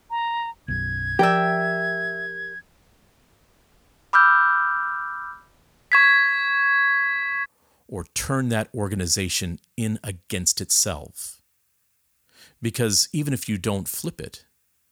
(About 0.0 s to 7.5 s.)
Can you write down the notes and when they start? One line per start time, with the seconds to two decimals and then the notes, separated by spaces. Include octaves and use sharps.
0.10 A#5
0.68 B1 F#2 G#6
1.19 F3 G4 A#4 D5 E5 G5
4.13 B5 D6 E6 F6 G6
5.92 C#6 G#6 B6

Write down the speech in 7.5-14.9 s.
or turn that organization in against itself. Because even if you don't flip it,